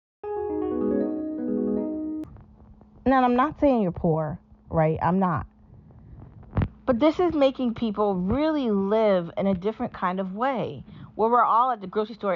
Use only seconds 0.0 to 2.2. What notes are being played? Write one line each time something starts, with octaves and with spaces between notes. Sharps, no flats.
G#4 G#5
F#4
D#4
F#4
B3 B4
G#3 G#4
C#4 C#5
D#4 D#5
B3 B4
G#3 G#4
F#4
G#3 G#4
D#4 D#5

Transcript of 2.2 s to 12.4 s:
Now, I'm not saying you're poor, right? I'm not. But this is making people really live in a different kind of way where we're all at the grocery store.